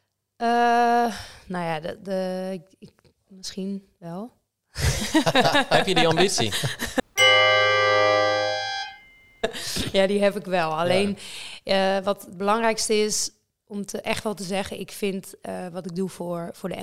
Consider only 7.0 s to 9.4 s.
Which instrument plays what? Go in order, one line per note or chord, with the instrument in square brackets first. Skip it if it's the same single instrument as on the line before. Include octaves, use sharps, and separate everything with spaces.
[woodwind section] G#2 [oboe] G4 [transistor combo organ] G5 G#5 [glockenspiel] C7 F#7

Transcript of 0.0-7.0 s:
Eh, nou ja, de, de, ik, ik- misschien wel. Heb je die ambitie?